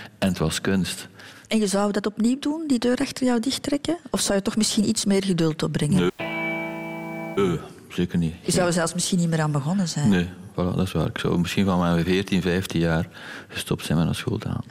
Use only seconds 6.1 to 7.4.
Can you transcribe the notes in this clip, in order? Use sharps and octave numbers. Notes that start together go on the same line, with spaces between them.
E3 G3 A3 E4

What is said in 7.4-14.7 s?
Nee, zeker niet. Je zou er zelfs misschien niet meer aan begonnen zijn. Nee, voilà, dat is waar. Ik zou misschien van mijn 14, 15 jaar gestopt zijn met naar school te gaan.